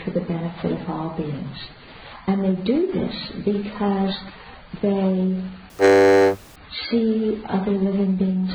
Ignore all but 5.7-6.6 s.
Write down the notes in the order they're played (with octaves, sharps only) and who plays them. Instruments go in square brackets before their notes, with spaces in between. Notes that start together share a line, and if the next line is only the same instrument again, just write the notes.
[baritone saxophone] G2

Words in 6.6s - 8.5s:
see other living beings